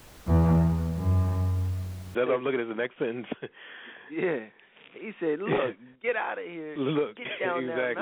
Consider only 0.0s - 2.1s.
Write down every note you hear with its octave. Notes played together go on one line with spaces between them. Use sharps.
E2
F#2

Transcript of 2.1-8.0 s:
That's what I'm looking at. The next sentence. Yeah, he said, "Look, get out of here. Look, get down that exactly.